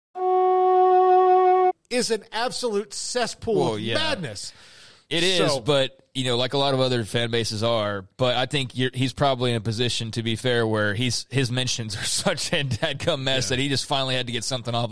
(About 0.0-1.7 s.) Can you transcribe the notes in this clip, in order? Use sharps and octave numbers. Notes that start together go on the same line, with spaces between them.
F#4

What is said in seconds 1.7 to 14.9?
is an absolute cesspool Well, of yeah. madness. It is, So- but you know, like a lot of other fan bases are. But I think you're, he's probably in a position to be fair, where he's his mentions are such a dadgum mess that he just finally had to get something off